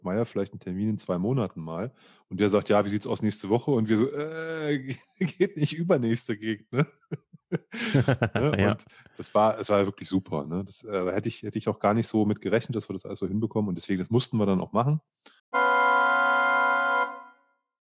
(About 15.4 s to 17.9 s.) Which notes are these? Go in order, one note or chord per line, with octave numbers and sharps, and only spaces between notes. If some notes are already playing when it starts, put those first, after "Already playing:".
B3 C#4 B4 F5 C6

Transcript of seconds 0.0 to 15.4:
Meier vielleicht einen Termin in zwei Monaten mal und der sagt, ja, wie sieht's aus nächste Woche? Und wir so, äh, geht nicht übernächste Gegend, ne? ne? ja. Und das war, es war wirklich super. Ne? Das äh, hätte ich, hätte ich auch gar nicht so mit gerechnet, dass wir das alles so hinbekommen. Und deswegen, das mussten wir dann auch machen.